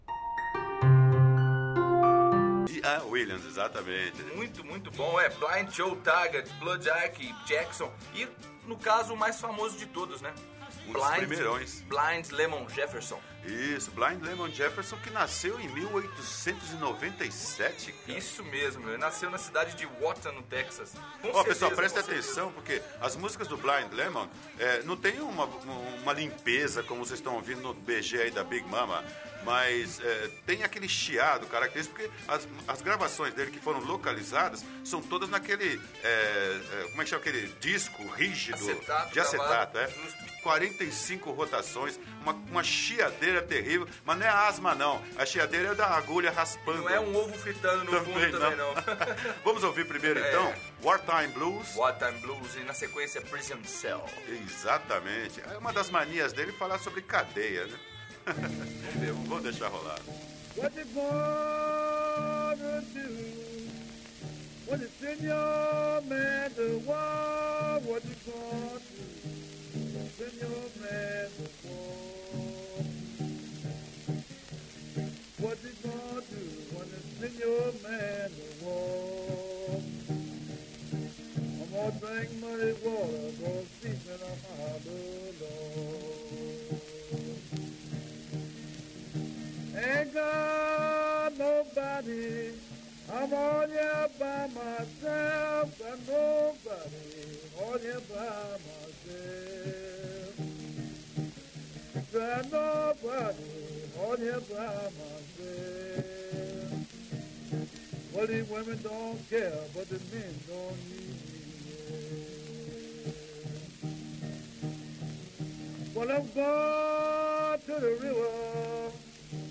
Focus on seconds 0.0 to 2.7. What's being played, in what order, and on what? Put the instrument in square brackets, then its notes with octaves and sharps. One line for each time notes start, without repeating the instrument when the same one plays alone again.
[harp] A#5
A#6
G4
C3
C3
F#6
F4
D6
G3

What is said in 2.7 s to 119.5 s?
E- ah, Williams, exatamente. Muito, muito bom. É Blind Joe Taggart, Blood Ark, Jackson. E, no caso, o mais famoso de todos, né? Um dos primeirões. Blind Lemon Jefferson. Isso, Blind Lemon Jefferson que nasceu em 1897. cara. Isso mesmo, ele nasceu na cidade de Watson, no Texas. Ó, pessoal, certeza, presta certeza. atenção, porque as músicas do Blind Lemon é, não tem uma, uma limpeza como vocês estão ouvindo no BG aí da Big Mama, mas é, tem aquele chiado característico, porque as, as gravações dele que foram localizadas são todas naquele, é, é, como é que chama aquele disco rígido Acetato de acetato, é? justo. 45 rotações, uma, uma chiadeira terrível, mas não é asma não, a chiadeira é da agulha raspando. Não é um ovo fritando no fundo também, não. Vamos ouvir primeiro É. então, Wartime Blues. Wartime Blues e na sequência Prison Cell. Exatamente. É uma das manias dele falar sobre cadeia, né? Vamos deixar rolar. What you gonna do when you send your man to war? What you gonna do? Send your man to war. What you gonna do when send your man to war? I'm gonna drink muddy water, go sleeping on my little Lord. Ain't got nobody. I'm on here by myself. Got nobody on here by myself. Got nobody on here by myself. Well, these women don't care, but the men don't need me. Well, I'm going to the river.